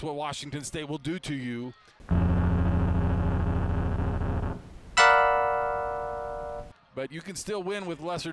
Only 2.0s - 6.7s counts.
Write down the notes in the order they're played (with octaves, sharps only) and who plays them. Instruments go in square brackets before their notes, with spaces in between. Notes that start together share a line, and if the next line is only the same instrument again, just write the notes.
[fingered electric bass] D1 F2
[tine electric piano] A#4 D5 F5 F#5 B5 E6